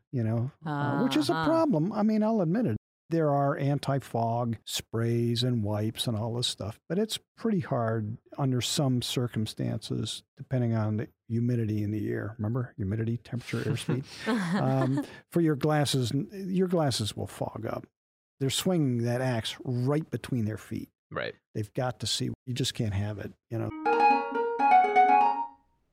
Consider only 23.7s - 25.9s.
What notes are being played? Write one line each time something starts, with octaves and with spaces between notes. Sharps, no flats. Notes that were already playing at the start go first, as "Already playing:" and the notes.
Already playing: D#4
A#4 G#5
A#5
G#5
C#4 A#5
A#4 A#5
C#4 G#5
F#5
G#4 F#5
F#5
C#4 G#5
A#5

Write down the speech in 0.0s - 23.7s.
you know, uh, which is a Uh-huh. problem. I mean, I'll admit it. There are anti fog sprays and wipes and all this stuff, but it's pretty hard under some circumstances, depending on the humidity in the air. Remember, humidity, temperature, airspeed um, for your glasses, your glasses will fog up. They're swinging that axe right between their feet. Right. They've got to see. You just can't have it, you know.